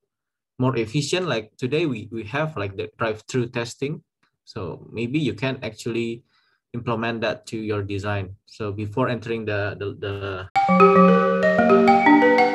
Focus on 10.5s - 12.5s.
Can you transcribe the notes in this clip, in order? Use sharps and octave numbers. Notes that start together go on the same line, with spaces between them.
G5
F#3
G4
F#3
A#4
D#5
A#3
G4
G5
D4
B4
F#5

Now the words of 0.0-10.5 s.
more efficient. Like today we we have like the drive-through testing, so maybe you can actually implement that to your design. So before entering the the, the